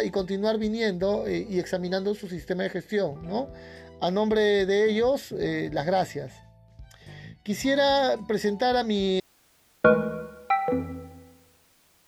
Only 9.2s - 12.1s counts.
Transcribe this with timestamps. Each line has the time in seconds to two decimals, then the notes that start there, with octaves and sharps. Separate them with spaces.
9.84 D2 E3 G#3 A#4 B4 C#6
10.50 G5 E6 B6
10.68 F2 E3